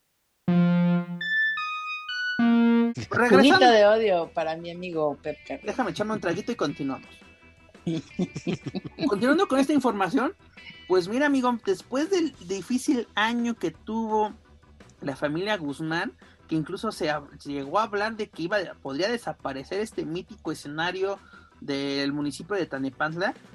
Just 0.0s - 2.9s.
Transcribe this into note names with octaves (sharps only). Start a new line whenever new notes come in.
F3
A6
D#6
F#6
A#3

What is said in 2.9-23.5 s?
Regresando... de odio para mi amigo Pep Déjame echarme un traguito y continuamos. Continuando con esta información, pues mira amigo, después del difícil año que tuvo la familia Guzmán, que incluso se, llegó a hablar de que iba podría desaparecer este mítico escenario del municipio de Tanepantla,